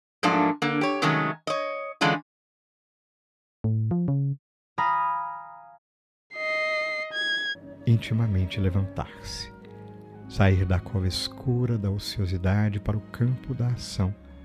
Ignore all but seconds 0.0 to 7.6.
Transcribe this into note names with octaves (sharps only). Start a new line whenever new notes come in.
G#2 F3 F#3 A3 A#3 D4
D3 A#3
G4 C#5
C3 D#3 F#3 G#3 A3 C#4
C#5 D#5
D3 E3 G#3 C#4 D4 F4
A2
F3
C#3
F5 G#5 A#5 B5 D#6 F6
D#5 C7
G#6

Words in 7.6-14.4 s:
intimamente levantar-se, sair da cova escura da ociosidade para o campo da ação